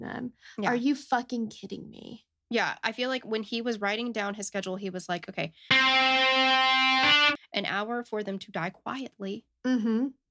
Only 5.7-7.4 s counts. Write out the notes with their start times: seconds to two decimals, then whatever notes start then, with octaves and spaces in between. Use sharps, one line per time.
5.71 C4
7.03 D4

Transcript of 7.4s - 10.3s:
an hour for them to die quietly. Mhm.